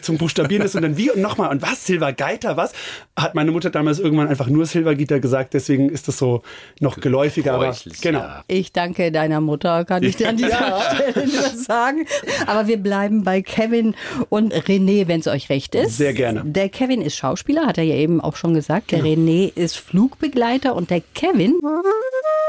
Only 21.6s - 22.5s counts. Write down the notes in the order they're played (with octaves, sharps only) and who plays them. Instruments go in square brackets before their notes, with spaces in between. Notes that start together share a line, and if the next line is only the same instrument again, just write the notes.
[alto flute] D4
D#4
F4
G4
A4
C5
C5
D#5